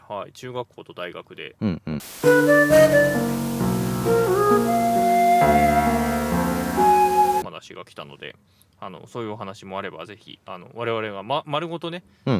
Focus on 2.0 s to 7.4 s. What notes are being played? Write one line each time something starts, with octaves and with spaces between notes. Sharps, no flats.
D3 B4
D5
F#1 D#5
D5
A#3
B1
F3 A#4
F#4
G#4
A#3
F5
F#3
D2
A#3
F2
F#3 G#5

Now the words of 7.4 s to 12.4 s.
話が来たので、あのそういうお話もあればぜひあの我々が、ま、丸ごとね、うん。